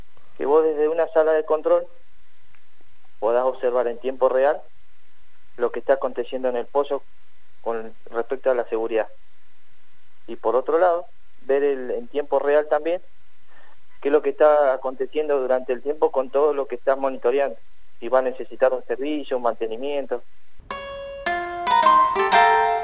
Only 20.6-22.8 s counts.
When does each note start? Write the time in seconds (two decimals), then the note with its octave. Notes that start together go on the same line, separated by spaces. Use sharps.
20.71 C#5
21.26 F4
21.67 B4 A#5
21.82 D#4 C6
22.15 G4 A4
22.32 A4 F5 G5 A#5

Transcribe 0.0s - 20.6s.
Que vos desde una sala de control podás observar en tiempo real lo que está aconteciendo en el pozo con respecto a la seguridad. Y por otro lado, ver el, en tiempo real también qué es lo que está aconteciendo durante el tiempo con todo lo que estás monitoreando. Si va a necesitar un servicio, un mantenimiento